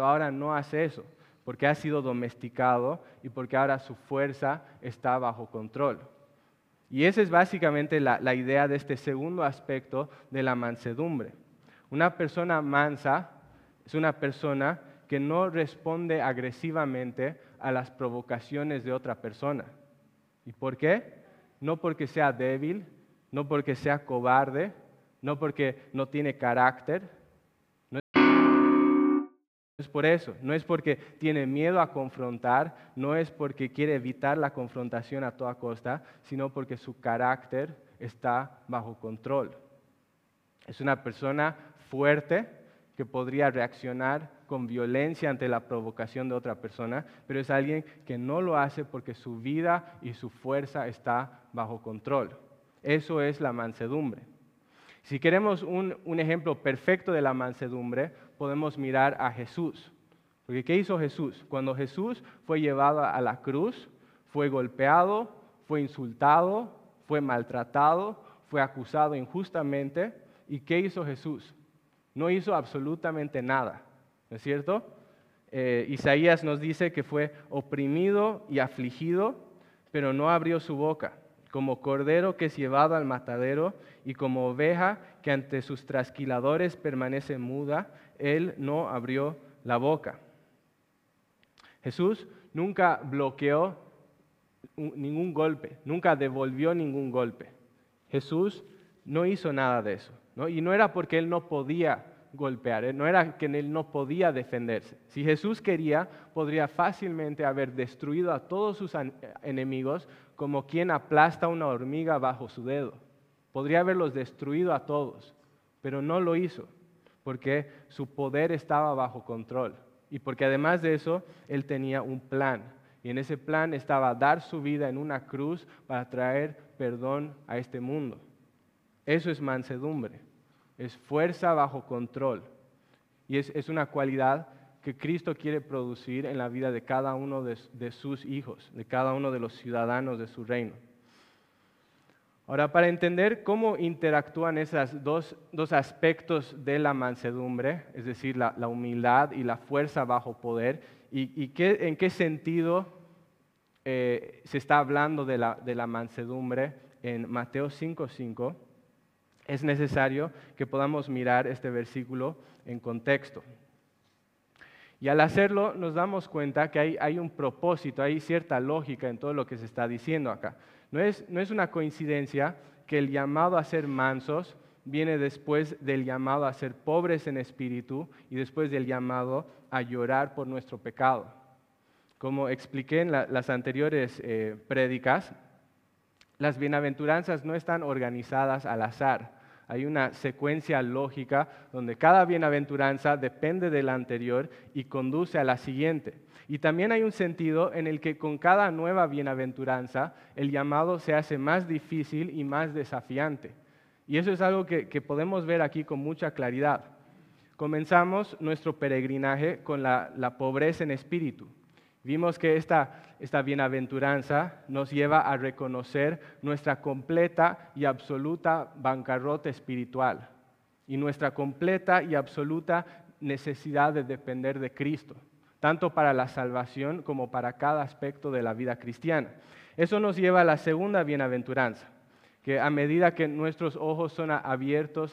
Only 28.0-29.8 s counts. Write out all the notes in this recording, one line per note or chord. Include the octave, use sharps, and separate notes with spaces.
C4 D4 F#4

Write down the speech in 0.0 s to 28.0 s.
ahora no hace eso, porque ha sido domesticado y porque ahora su fuerza está bajo control. Y esa es básicamente la, idea de este segundo aspecto de la mansedumbre. Una persona mansa es una persona que no responde agresivamente a las provocaciones de otra persona. ¿Y por qué? No porque sea débil, no porque sea cobarde, no porque no tiene carácter, no